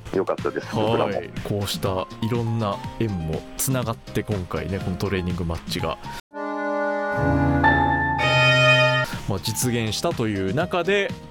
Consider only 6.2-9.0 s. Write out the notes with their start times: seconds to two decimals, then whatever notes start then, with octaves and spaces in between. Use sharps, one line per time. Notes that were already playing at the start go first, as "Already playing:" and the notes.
6.33 G#3 D4
7.13 E2 C#3
7.63 G#5 A5 A6
8.19 C3 D#5 A5 F6 C#7